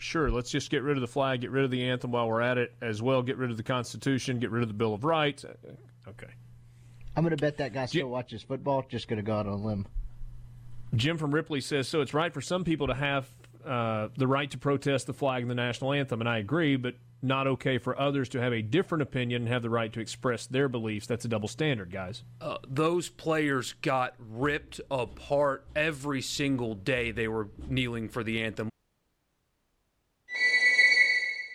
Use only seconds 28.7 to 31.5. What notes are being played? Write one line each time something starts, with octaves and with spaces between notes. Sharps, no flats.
B6 C#7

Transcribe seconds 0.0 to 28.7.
Sure. Let's just get rid of the flag, get rid of the anthem while we're at it as well. Get rid of the Constitution, get rid of the Bill of Rights. Okay. I'm going to bet that guy still watches football. Just going to go out on a limb. Jim from Ripley says so. It's right for some people to have uh, the right to protest the flag and the national anthem, and I agree, but not okay for others to have a different opinion and have the right to express their beliefs. That's a double standard, guys. Uh, those players got ripped apart every single day they were kneeling for the anthem.